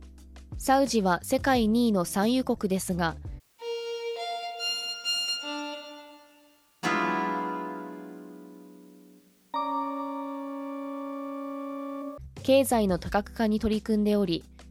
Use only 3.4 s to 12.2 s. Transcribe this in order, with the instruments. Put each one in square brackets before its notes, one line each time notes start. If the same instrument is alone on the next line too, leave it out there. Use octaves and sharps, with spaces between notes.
[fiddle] A#4
F5
F6
F6
D4
[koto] F#3 G#3 B3 D4 E4 F4
[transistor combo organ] C#4 D5 [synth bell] A#5 D6